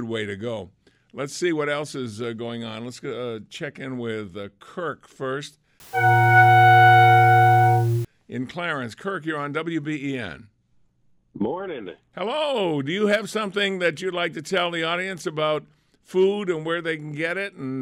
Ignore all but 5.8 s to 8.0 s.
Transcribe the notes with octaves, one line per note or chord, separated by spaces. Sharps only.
A#2 A#4 F#5